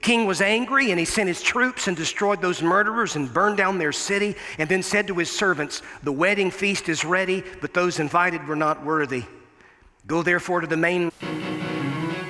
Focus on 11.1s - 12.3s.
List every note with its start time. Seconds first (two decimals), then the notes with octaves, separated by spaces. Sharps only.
11.22 D#3 F#3
11.42 D#3 F#3
11.61 D#3 F#3
11.79 C#3
11.90 D#3
12.00 E3
12.09 F#3